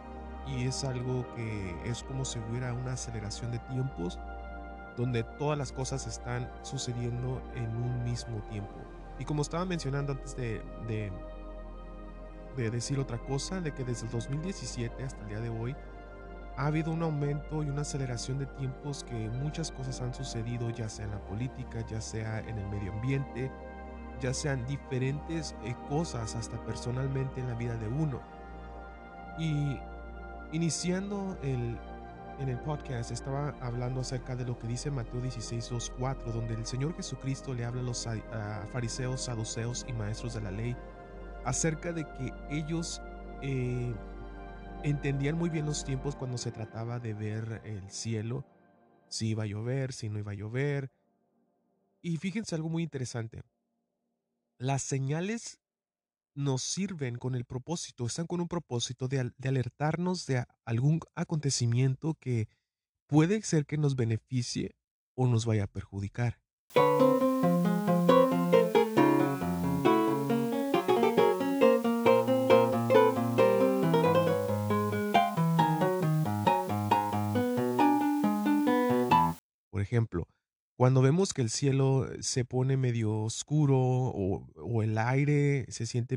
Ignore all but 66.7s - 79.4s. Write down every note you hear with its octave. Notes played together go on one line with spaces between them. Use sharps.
D3 B4 C#5
C4
C4
F3
G#3
F3
C4 B4 C#5
F3
A3 A#4 C5
A3 G#4 A#4
C#3 D#4 F4
F#3
F2
C#3
A3 E4 F#4
C#3
A#3
C#4
F#3 F4 G4
F#4 G#4
A#3
G4 A4
F#3 G#4 A#4
C#4
A#3 A#4 C5
A#3
A#2 A#4 C5
C4
A#2 A#4 C5
A#2
C5
C4 A4 B4
A#2
G3 A#4 C5
C4
E3
A#4
G#2 B4
C5
G#2 B4 C#5
G#2
G#3
G#3
G#3 F5 G5
E3
D#3 G#5 A#5
F#3
D#3
G#2
F#3 G#5 A#5
G#2
G#2 G#5 A#5
G#2
B3
B2
D4 G#5 A#5
D4
G#3
D4
B3
B2
E2 A5 B5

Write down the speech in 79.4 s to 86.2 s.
Por ejemplo, cuando vemos que el cielo se pone medio oscuro o, o, el aire se siente